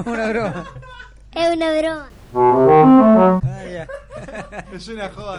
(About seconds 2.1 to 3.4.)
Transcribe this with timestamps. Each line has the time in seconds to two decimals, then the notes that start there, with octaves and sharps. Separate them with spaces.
2.34 B2
2.51 C3
2.66 D#3
2.82 C4
2.99 A3
3.15 F#3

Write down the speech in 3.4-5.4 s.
Ah, ya. Es una joda.